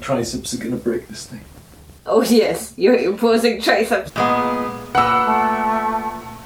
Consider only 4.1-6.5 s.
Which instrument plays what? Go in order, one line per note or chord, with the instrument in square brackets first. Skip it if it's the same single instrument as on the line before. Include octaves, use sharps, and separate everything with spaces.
[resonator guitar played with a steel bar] A#2 G#3 B3
[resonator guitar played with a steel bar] A#2 B4 [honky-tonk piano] F#5 E6
[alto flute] A3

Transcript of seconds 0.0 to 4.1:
triceps are gonna break this thing. Oh yes, you're imposing triceps.